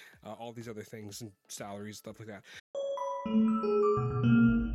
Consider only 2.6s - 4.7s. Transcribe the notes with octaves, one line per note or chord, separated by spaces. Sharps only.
C#5
B5
A3
E6
G#4
D6
B2
B2
A#3
G#1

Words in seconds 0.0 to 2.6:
uh, all these other things and salaries, stuff like that.